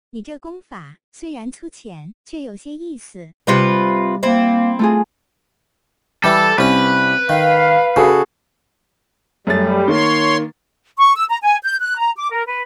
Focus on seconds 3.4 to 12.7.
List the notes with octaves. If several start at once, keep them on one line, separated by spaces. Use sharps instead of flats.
C3 G3 F4 B4
A#3 C4 E4
A3 F4 G#4
E3 G3 A4
C2 C#4 B4
D#3 F5
C#3 F#4 G#4 A4
F#2 G3 A3 A6
D#3 A#3 C#5 C6
C#6
E6
A#5
G#5
G6
F#6
A#5
D6
A#4
B4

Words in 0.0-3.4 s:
你这功法虽然粗浅，却有些意思。